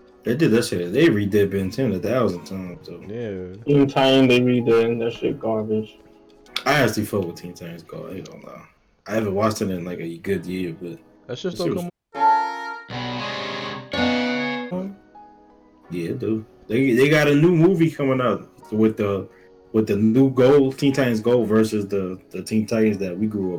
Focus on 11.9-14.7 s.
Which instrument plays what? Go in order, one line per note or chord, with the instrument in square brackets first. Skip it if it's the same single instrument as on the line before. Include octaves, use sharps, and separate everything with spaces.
[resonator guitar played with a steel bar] C#4 F4 A4 [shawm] A#4
[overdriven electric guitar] B1 B2 [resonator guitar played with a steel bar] G3 B3
[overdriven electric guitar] C3 G#3 [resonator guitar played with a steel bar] G3 [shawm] C#5
[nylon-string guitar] B3 D5 [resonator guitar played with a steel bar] C#4 D#4 [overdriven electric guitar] C#5 F5 [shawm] F#5
[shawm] G#5